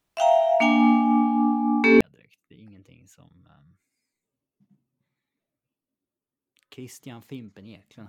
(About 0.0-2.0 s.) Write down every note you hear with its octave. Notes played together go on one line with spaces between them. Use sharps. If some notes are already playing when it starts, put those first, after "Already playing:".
E5 F5 G5 A#5
A#3 D4 G5 G#5 D6
A#3 C#4 G4 A4